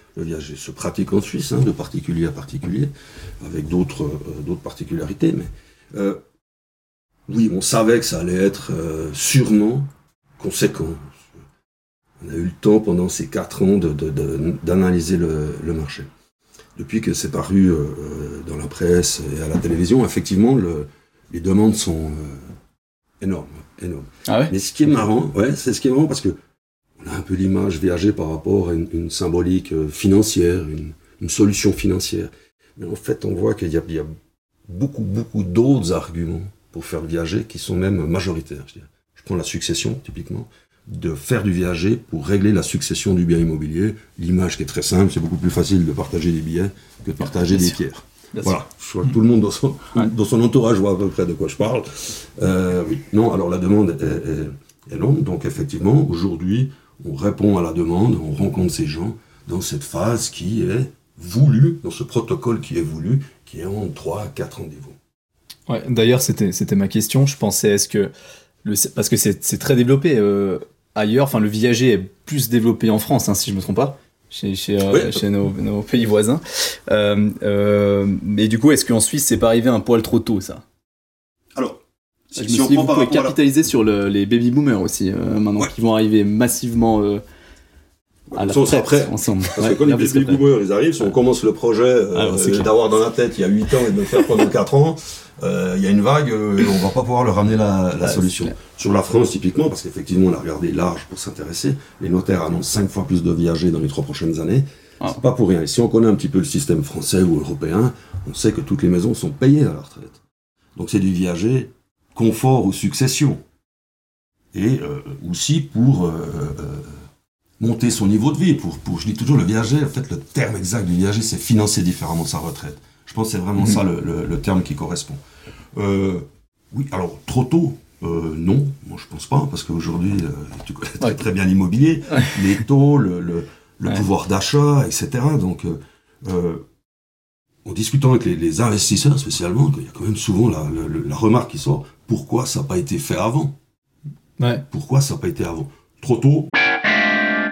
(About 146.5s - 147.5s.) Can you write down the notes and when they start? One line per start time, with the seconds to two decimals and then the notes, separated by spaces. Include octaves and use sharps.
146.54 C#4 E4 A#4 C#5 F#5 G5
146.84 G#3 A3 C4 D4 F4 G4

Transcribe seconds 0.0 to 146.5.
Le viager se pratique en Suisse, hein, de particulier à particulier, avec d'autres euh, particularités, mais euh, oui, on savait que ça allait être euh, sûrement conséquent. On a eu le temps pendant ces quatre ans de- de- de- d'analyser le, le marché. Depuis que c'est paru euh, dans la presse et à la télévision, effectivement, le, les demandes sont énormes, énormes. Ah ouais? Mais ce qui est marrant, ouais, c'est ce qui est marrant parce que on a un peu l'image viager par rapport à une, une symbolique euh, financière, une, une solution financière. Mais en fait, on voit qu'il y a, il y a beaucoup, beaucoup d'autres arguments pour faire le viager qui sont même majoritaires. Je, prends la succession, typiquement, de faire du viager pour régler la succession du bien immobilier. L'image qui est très simple, c'est beaucoup plus facile de partager des billets que de partager Bien des sûr. pierres. Bien. Voilà, je crois que tout le monde dans son, Ouais. dans son entourage voit à peu près de quoi je parle. Euh. Non, alors la demande est, est- est longue, donc effectivement, aujourd'hui, on répond à la demande, on rencontre ces gens dans cette phase qui est voulue, dans ce protocole qui est voulu, qui est en 3 à 4 rendez-vous. Ouais, d'ailleurs, c'était, ma question. Je pensais, est-ce que. Le, parce que c'est, très développé euh, ailleurs. Enfin, le viager est plus développé en France, hein, si je me trompe pas. chez, chez, euh, chez nos, nos, pays voisins. Euh, mais du coup, est-ce qu'en Suisse, c'est pas arrivé un poil trop tôt, ça? Je me suis dit, vous pouvez capitaliser la... sur le, les baby boomers aussi, euh, maintenant, ouais. qui vont arriver massivement euh, à la après, ensemble. Parce que quand les baby boomers, ils arrivent, si on commence le projet Ah, d'avoir dans la tête il y a 8 ans et de le faire pendant 4 ans, il y a une vague et on va pas pouvoir leur ramener la, la solution. Sur la France, typiquement, parce qu'effectivement, on a regardé large pour s'intéresser, les notaires annoncent 5 fois plus de viagers dans les 3 prochaines années. Ah. C'est pas pour rien. Et si on connaît un petit peu le système français ou européen, on sait que toutes les maisons sont payées à la retraite. Donc c'est du viager confort ou succession. Et euh, aussi pour euh, euh, monter son niveau de vie. Pour, pour, je dis toujours, le viager, en fait, le terme exact du viager, c'est financer différemment sa retraite. Je pense que c'est vraiment mmh. ça le, le, le, terme qui correspond. oui, alors, trop tôt Non, moi je pense pas, parce qu'aujourd'hui, tu connais très, très bien l'immobilier, les taux, le, le ouais. pouvoir d'achat, etc. Donc, en discutant avec les, les, investisseurs spécialement, il y a quand même souvent la, la, la remarque qui sort pourquoi ça n'a pas été fait avant? Ouais. Pourquoi ça n'a pas été avant? Trop tôt?